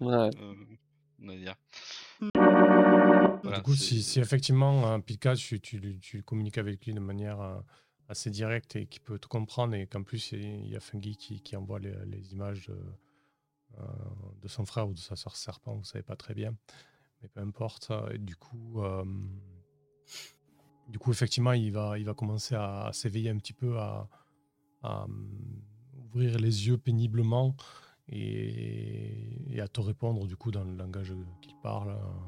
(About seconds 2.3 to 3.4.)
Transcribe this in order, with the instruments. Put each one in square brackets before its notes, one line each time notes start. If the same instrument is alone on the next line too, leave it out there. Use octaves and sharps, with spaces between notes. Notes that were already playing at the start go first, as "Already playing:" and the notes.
[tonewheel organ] F#3 G3 A#3 D4 D#4 F#4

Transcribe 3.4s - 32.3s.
Voilà, du coup, si, si effectivement, euh, Pilka, tu, tu, tu communiques avec lui de manière euh, assez directe et qu'il peut te comprendre, et qu'en plus, il y a Fungi qui, qui envoie les, les images de, euh, de son frère ou de sa sœur serpent, vous savez pas très bien, mais peu importe. Et du coup, euh, du coup, effectivement, il va, il va commencer à, à s'éveiller un petit peu, à, à, hum, ouvrir les yeux péniblement et, à te répondre du coup dans le langage qu'il parle,